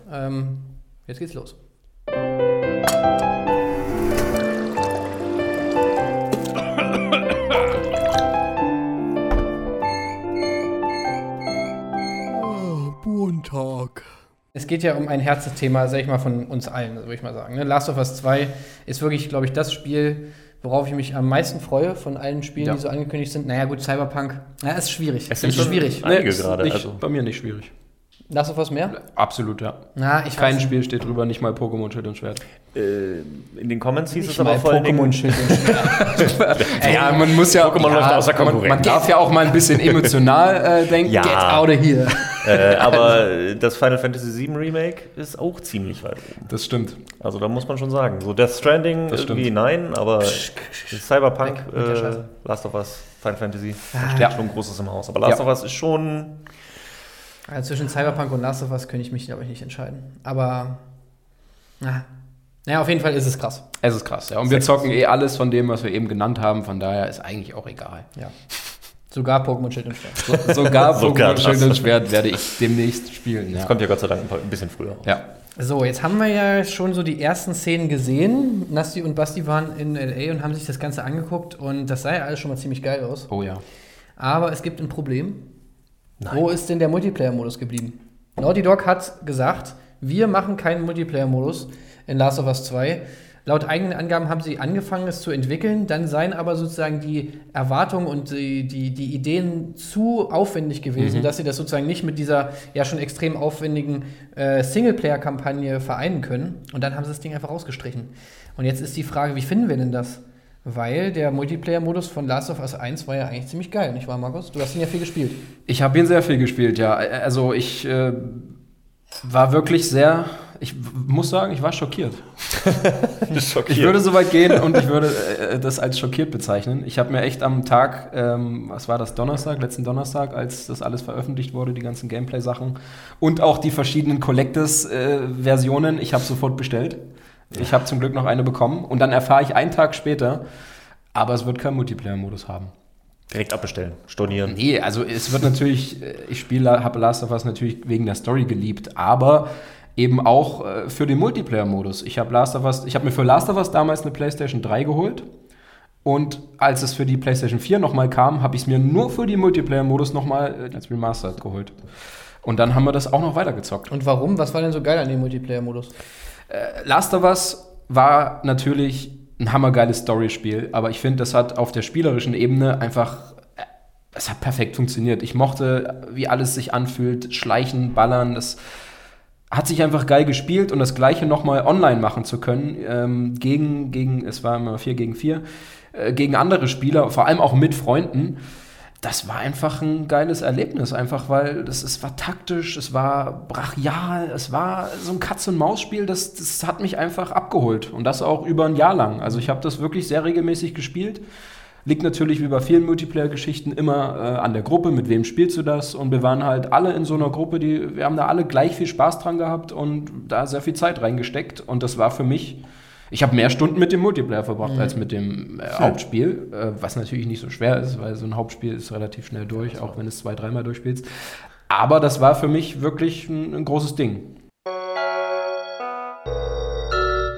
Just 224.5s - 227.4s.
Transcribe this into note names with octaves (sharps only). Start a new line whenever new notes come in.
F#3 C#5
E5 G#5 F6
B3
A1 D2 B2 A#4 B4
F#4 D5 E6 F6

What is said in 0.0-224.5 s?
Ähm, jetzt geht's los. Montag. Es geht ja um ein Herzensthema, sag ich mal, von uns allen, würde ich mal sagen. Ne? Last of Us 2 ist wirklich, glaube ich, das Spiel, worauf ich mich am meisten freue von allen Spielen, ja. die so angekündigt sind. Naja, gut, Cyberpunk, ja, ist schwierig. Es ist schwierig. Einige nee, gerade. Also. Bei mir nicht schwierig. Last of Us mehr? Absolut, ja. Na, ich Kein Spiel steht drüber, nicht mal Pokémon Schild und Schwert. Äh, in den Comments hieß nicht es aber vor Pokémon Schild und Schwert. ja, man muss ja. Pokémon ja, läuft außer Konkurrenz. Man, man darf ja auch mal ein bisschen emotional äh, denken. Ja. Get out of here. Äh, aber das Final Fantasy VII Remake ist auch ziemlich weit oben. Das stimmt. Also da muss man schon sagen. So Death Stranding das irgendwie stimmt. nein, aber Cyberpunk, äh, Last of Us, Final Fantasy, ah. steht schon Großes im Haus. Aber Last ja. of Us ist schon also zwischen Cyberpunk und Last of Us könnte ich mich, glaube ich, nicht entscheiden. Aber, na, naja, auf jeden Fall ist es krass. Es ist krass, ja. Und wir zocken eh alles von dem, was wir eben genannt haben. Von daher ist eigentlich auch egal. Ja. Sogar Pokémon Schild und Schwert. So, sogar Pokémon Schild und Schwert werde ich demnächst spielen. Ja. Das kommt ja Gott sei Dank ein bisschen früher. Ja. So, jetzt haben wir ja schon so die ersten Szenen gesehen. Nasti und Basti waren in LA und haben sich das Ganze angeguckt und das sah ja alles schon mal ziemlich geil aus. Oh ja. Aber es gibt ein Problem. Nein. Wo ist denn der Multiplayer-Modus geblieben? Naughty Dog hat gesagt, wir machen keinen Multiplayer-Modus in Last of Us 2. Laut eigenen Angaben haben sie angefangen, es zu entwickeln, dann seien aber sozusagen die Erwartungen und die, die, die Ideen zu aufwendig gewesen, mhm. dass sie das sozusagen nicht mit dieser ja schon extrem aufwendigen äh, Singleplayer-Kampagne vereinen können. Und dann haben sie das Ding einfach rausgestrichen. Und jetzt ist die Frage, wie finden wir denn das? Weil der Multiplayer-Modus von Last of Us 1 war ja eigentlich ziemlich geil, nicht wahr, Markus? Du hast ihn ja viel gespielt. Ich habe ihn sehr viel gespielt, ja. Also ich äh, war wirklich sehr, ich muss sagen, ich war schockiert. schockiert. Ich würde so weit gehen und ich würde äh, das als schockiert bezeichnen. Ich habe mir echt am Tag, ähm, was war das, Donnerstag, letzten Donnerstag, als das alles veröffentlicht wurde, die ganzen Gameplay-Sachen und auch die verschiedenen Collectors-Versionen, äh, ich habe sofort bestellt. Ich habe zum Glück noch eine bekommen und dann erfahre ich einen Tag später, aber es wird keinen Multiplayer-Modus haben. Direkt abbestellen, stornieren. Nee, also es wird natürlich, äh, ich spiele, habe Last of Us natürlich wegen der Story geliebt, aber eben auch äh, für den Multiplayer-Modus. Ich habe Last of Us, ich habe mir für Last of Us damals eine PlayStation 3 geholt. Und als es für die PlayStation 4 nochmal kam, habe ich es mir nur für den Multiplayer-Modus nochmal äh, als Remastered geholt. Und dann haben wir das auch noch weitergezockt. Und warum? Was war denn so geil an dem Multiplayer-Modus? Äh, Last of Us war natürlich ein hammergeiles Storyspiel, aber ich finde, das hat auf der spielerischen Ebene einfach äh, es hat perfekt funktioniert. Ich mochte, wie alles sich anfühlt, schleichen, ballern, das hat sich einfach geil gespielt und das gleiche nochmal online machen zu können, ähm, gegen, gegen, es war immer 4 gegen 4, äh, gegen andere Spieler, vor allem auch mit Freunden das war einfach ein geiles Erlebnis, einfach weil das, es war taktisch, es war brachial, es war so ein Katz-und-Maus-Spiel, das, das hat mich einfach abgeholt und das auch über ein Jahr lang. Also ich habe das wirklich sehr regelmäßig gespielt. Liegt natürlich wie bei vielen Multiplayer-Geschichten immer äh, an der Gruppe, mit wem spielst du das? Und wir waren halt alle in so einer Gruppe, die, wir haben da alle gleich viel Spaß dran gehabt und da sehr viel Zeit reingesteckt. Und das war für mich ich habe mehr Stunden mit dem Multiplayer verbracht mhm. als mit dem äh, Hauptspiel, äh, was natürlich nicht so schwer ist, weil so ein Hauptspiel ist relativ schnell durch, auch wenn du es zwei, dreimal durchspielst. Aber das war für mich wirklich ein, ein großes Ding.